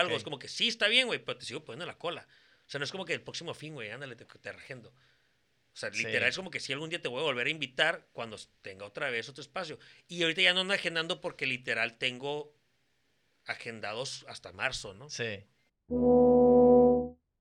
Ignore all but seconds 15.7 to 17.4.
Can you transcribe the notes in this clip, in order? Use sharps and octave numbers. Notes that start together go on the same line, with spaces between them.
D#2 B3